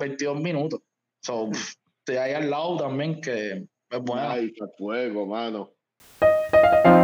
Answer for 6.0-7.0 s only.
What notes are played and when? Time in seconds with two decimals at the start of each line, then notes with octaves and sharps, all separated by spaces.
6.22 D#5
6.53 D#5
6.63 F5
6.72 D#5
6.85 F3 C4 D#4 F5